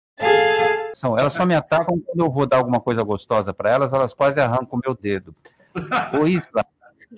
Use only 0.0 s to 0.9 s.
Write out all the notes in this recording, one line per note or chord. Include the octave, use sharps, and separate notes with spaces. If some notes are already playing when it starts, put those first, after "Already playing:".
G#4 A4 F5 A5